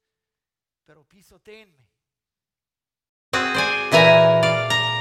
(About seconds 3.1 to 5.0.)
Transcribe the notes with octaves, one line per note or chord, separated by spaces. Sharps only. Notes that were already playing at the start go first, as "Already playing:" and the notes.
C4 F#4 G#4
C5 D5 G#5
A#2 E3 E4 G#5 A#5
D5 F5
A#5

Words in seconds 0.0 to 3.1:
Pero pisotenme.